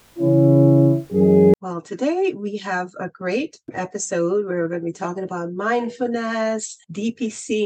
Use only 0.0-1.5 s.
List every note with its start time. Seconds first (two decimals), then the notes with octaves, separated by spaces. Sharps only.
0.18 C#3 E3 C#4 E4
1.12 F#2 E3 G#3 G#4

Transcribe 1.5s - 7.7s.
Well, today we have a great episode where we're going to be talking about mindfulness, DPC.